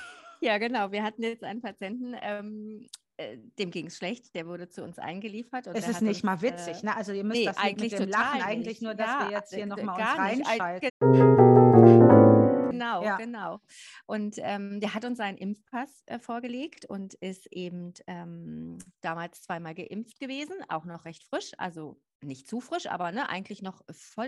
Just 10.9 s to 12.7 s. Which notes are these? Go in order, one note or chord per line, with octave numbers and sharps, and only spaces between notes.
C3 G#4 A#4
G#4 A#4
B2 G4 A4
G4 A4
A#2 F#4 G#4
F4 G4
C4 D4
A2 B3 C#4